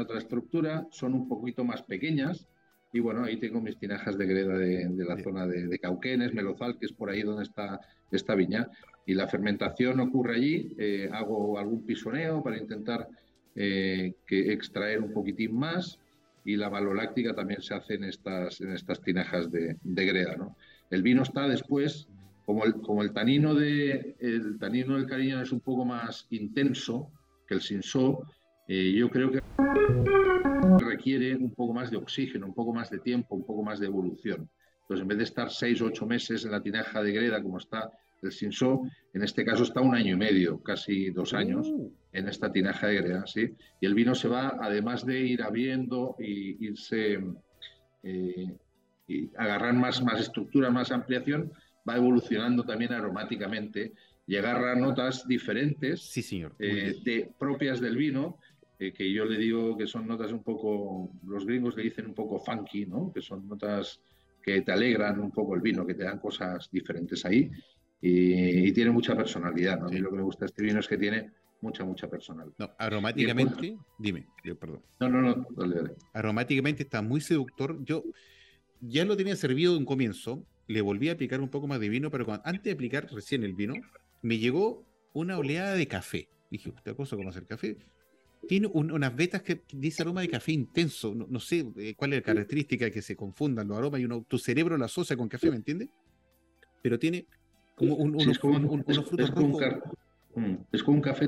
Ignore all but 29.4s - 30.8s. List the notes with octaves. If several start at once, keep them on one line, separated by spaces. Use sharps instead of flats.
C#4
G#4
B2
G4
F#4
C#4
F#3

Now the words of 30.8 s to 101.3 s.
requiere un poco más de oxígeno, un poco más de tiempo, un poco más de evolución. Entonces, en vez de estar seis o ocho meses en la tinaja de greda como está el sinsó, en este caso está un año y medio, casi dos años, uh. en esta tinaja de greda, ¿sí? Y el vino se va, además de ir abriendo y irse eh, y agarrar más, más estructura, más ampliación, va evolucionando también aromáticamente y agarra notas diferentes sí, señor. Eh, de, propias del vino, eh, que yo le digo que son notas un poco, los gringos le dicen un poco funky, ¿no? que son notas que te alegran un poco el vino, que te dan cosas diferentes ahí y, tiene mucha personalidad. ¿no? A mí lo que me gusta de este vino es que tiene mucha, mucha personalidad. No, aromáticamente, dime, perdón. No, no, no, dale, dale. Aromáticamente está muy seductor. Yo ya lo tenía servido de un comienzo, le volví a aplicar un poco más de vino, pero antes de aplicar recién el vino, me llegó una oleada de café. Dije, ¿usted cosa cómo hacer café? Tiene unas vetas que dice aroma de café intenso. No, sé eh, cuál es la característica que se confundan los aromas y uno, tu cerebro lo asocia con café, ¿me entiendes? Pero tiene como, un, unos, frutos rojos. Mm, es como un café